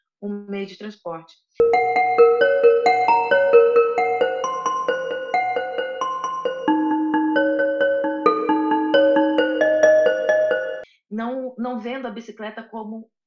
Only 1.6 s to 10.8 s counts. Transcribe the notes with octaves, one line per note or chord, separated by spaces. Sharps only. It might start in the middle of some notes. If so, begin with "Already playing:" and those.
Already playing: A#4
F#5
F#5
A#4
C#5
A#4
F#5
A#5
C#5
A#4
A#4
F#5
C5
C6
C6
C5
C5
F#5
C5
C5
C6
C6
C5
D#4
D#4
D#4
C#5
C#5
C#5
D#4
A4
D#4
D#4
C#5
D#4
C5
D#5
D#5
C5
D#5
C5